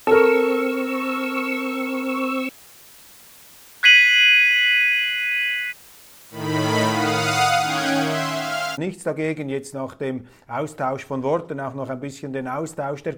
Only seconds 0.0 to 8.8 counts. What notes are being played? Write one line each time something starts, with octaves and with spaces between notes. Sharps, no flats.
C4 A4 A#4 C#6 E6
F#6 G#6 B6 C7 D#7 F#7
A2 D#3 B5
F5 F#5 D#6
D#3 C#4 G5 F#6 G#6
E5 C6
F5 F6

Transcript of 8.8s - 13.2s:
nichts dagegen, jetzt nach dem Austausch von Worten auch noch ein bisschen den Austausch der